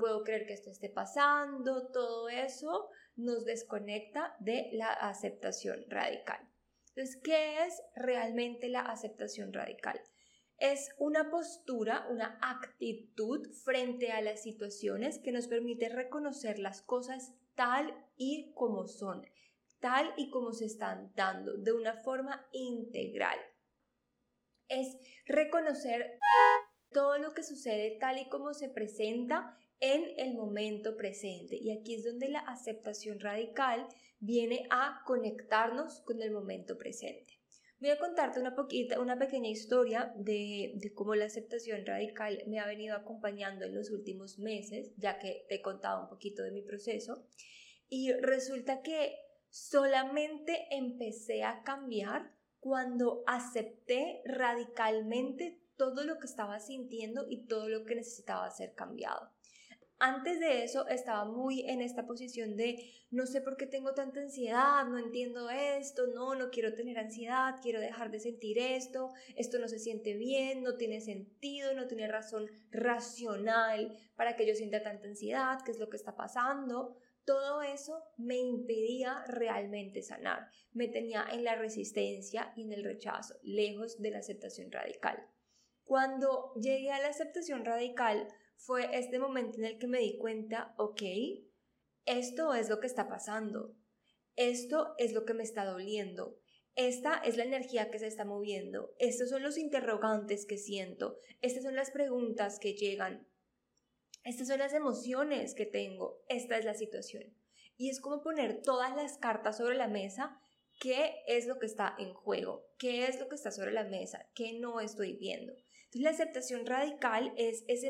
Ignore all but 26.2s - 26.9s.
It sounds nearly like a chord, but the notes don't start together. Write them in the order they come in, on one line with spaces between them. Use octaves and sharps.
G#5 A#5 C6 B4 G#4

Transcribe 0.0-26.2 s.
puedo creer que esto esté pasando, todo eso nos desconecta de la aceptación radical. Entonces, ¿qué es realmente la aceptación radical? Es una postura, una actitud frente a las situaciones que nos permite reconocer las cosas tal y como son, tal y como se están dando, de una forma integral es reconocer